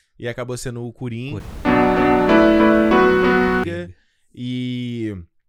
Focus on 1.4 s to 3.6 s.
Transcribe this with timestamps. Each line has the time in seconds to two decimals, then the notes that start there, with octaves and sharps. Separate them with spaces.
1.65 B2 F#3 B3 D4
1.96 B2 F#3 B3 D4
2.28 A3 E4 B4 D5
2.60 A3 E4 B4 D5
2.91 F#3 B3 F#4 B4
3.23 F#3 B3 F#4 B4